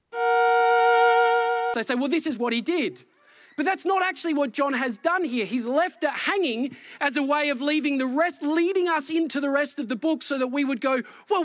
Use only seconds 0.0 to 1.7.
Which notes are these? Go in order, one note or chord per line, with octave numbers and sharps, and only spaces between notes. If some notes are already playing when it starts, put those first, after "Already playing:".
A#4 F#5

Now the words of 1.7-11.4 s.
They say, well, this is what he did. But that's not actually what John has done here. He's left it hanging as a way of leaving the rest, leading us into the rest of the book so that we would go, well,